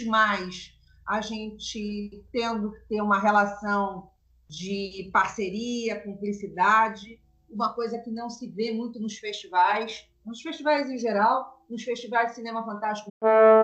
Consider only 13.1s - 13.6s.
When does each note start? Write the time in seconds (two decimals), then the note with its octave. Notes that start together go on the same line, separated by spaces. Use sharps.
13.24 A3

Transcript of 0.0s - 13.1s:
mais a gente tendo que ter uma relação de parceria, cumplicidade, uma coisa que não se vê muito nos festivais, nos festivais em geral, nos festivais de cinema fantástico